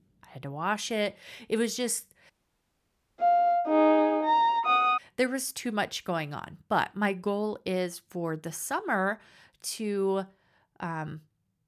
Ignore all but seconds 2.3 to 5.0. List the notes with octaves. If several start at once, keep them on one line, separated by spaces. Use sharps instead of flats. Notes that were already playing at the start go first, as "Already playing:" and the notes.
F5
D#4 G#4
A#5
F#5 D#6